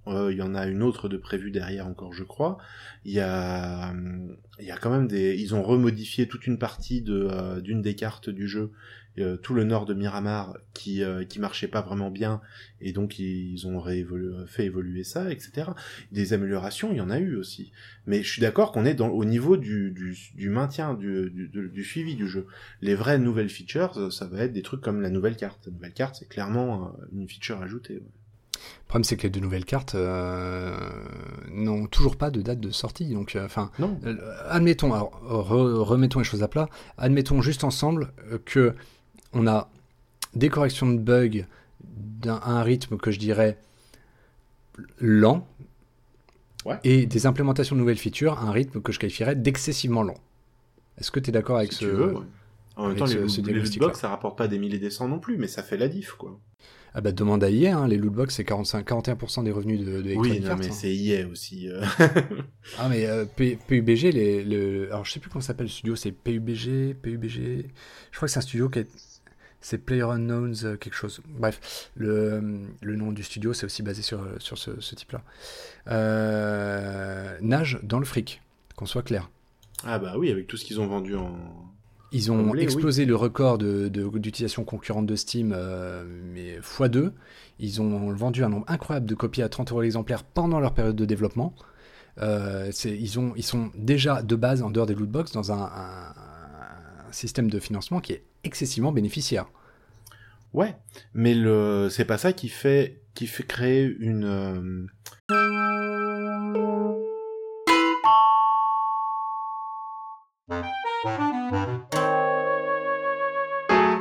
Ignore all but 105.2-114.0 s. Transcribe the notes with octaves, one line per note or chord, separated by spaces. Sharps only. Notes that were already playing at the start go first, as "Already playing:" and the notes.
G#3 E6 G6 D7
A4
E4 B4 C6 F7
A5 C#6
F2
G5
A#4
A2
D4
B3
G2
B2
D#3 C4 C#5
F#3 A3 G#4